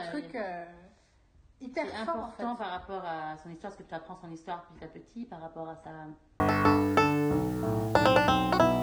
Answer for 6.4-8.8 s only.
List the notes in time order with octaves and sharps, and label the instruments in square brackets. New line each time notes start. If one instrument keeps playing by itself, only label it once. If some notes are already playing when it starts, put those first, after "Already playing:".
Already playing: [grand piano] G1
[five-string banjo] A4
[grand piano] G2 [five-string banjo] A4
[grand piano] D3 [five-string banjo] A4
[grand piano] B1
A2
[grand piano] B1 [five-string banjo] D4
[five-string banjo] C4
D4
[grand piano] B1 [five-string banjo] C4
[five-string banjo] F#4
[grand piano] B2 [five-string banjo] E4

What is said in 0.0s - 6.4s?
des euh, trucs euh, hyper C'est en fait. important par rapport à son histoire, parce que tu apprends son histoire petit à petit, par rapport à sa.